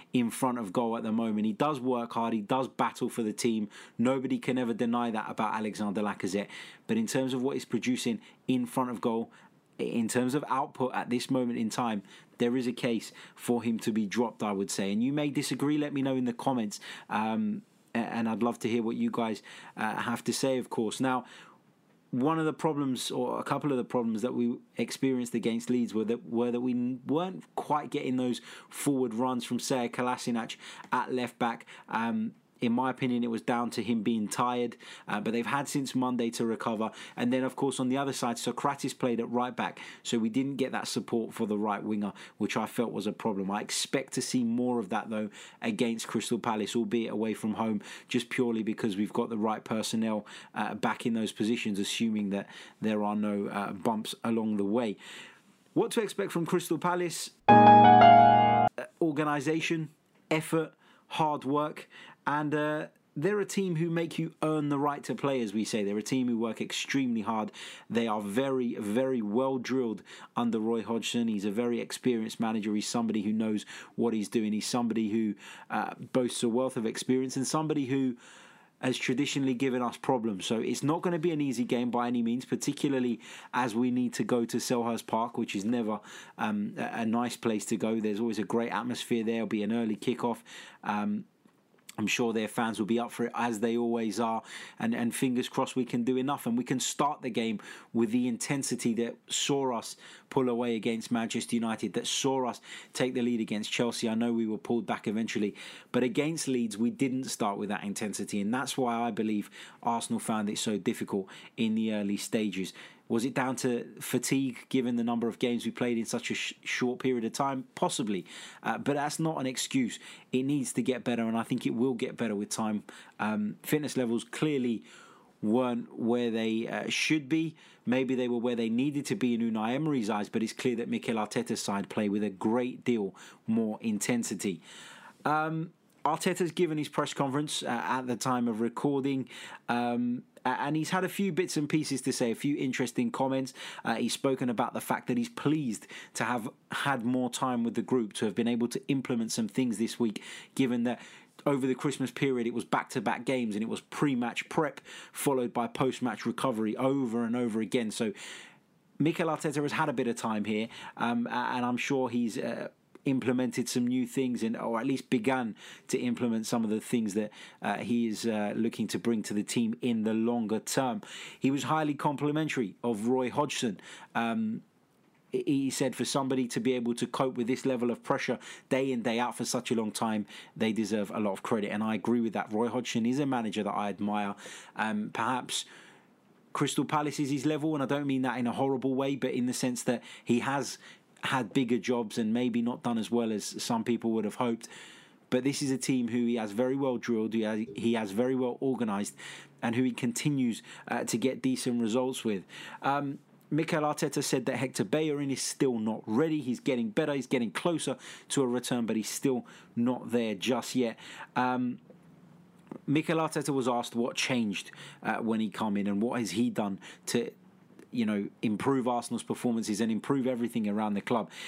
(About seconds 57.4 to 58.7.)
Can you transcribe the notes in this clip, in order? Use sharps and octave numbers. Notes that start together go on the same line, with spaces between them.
A#2 G#3 D#4 G#5
G#5
F#5
F5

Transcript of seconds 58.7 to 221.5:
Uh, organisation, effort, hard work, and uh, they're a team who make you earn the right to play, as we say. They're a team who work extremely hard. They are very, very well drilled under Roy Hodgson. He's a very experienced manager. He's somebody who knows what he's doing. He's somebody who uh, boasts a wealth of experience and somebody who has traditionally given us problems. So it's not going to be an easy game by any means, particularly as we need to go to Selhurst Park, which is never um, a, nice place to go. There's always a great atmosphere there. It'll be an early kickoff. Um, I'm sure their fans will be up for it as they always are, and and fingers crossed we can do enough and we can start the game with the intensity that saw us pull away against Manchester United, that saw us take the lead against Chelsea. I know we were pulled back eventually, but against Leeds we didn't start with that intensity, and that's why I believe Arsenal found it so difficult in the early stages. Was it down to fatigue given the number of games we played in such a sh- short period of time? Possibly. Uh, but that's not an excuse. It needs to get better, and I think it will get better with time. Um, fitness levels clearly weren't where they uh, should be. Maybe they were where they needed to be in Unai Emery's eyes, but it's clear that Mikel Arteta's side play with a great deal more intensity. Um, Arteta's given his press conference uh, at the time of recording. Um, and he's had a few bits and pieces to say, a few interesting comments. Uh, he's spoken about the fact that he's pleased to have had more time with the group, to have been able to implement some things this week, given that over the Christmas period, it was back to back games and it was pre match prep followed by post match recovery over and over again. So, Mikel Arteta has had a bit of time here, um, and I'm sure he's. Uh, implemented some new things and or at least begun to implement some of the things that uh, he is uh, looking to bring to the team in the longer term. He was highly complimentary of Roy Hodgson. Um, he said for somebody to be able to cope with this level of pressure day in day out for such a long time they deserve a lot of credit and i agree with that roy hodgson is a manager that i admire um, perhaps crystal palace is his level and i don't mean that in a horrible way but in the sense that he has had bigger jobs and maybe not done as well as some people would have hoped. But this is a team who he has very well drilled, he has, he has very well organised, and who he continues uh, to get decent results with. Um, Mikel Arteta said that Hector Bellerin is still not ready. He's getting better, he's getting closer to a return, but he's still not there just yet. Um, Mikel Arteta was asked what changed uh, when he come in and what has he done to you know, improve Arsenal's performances and improve everything around the club.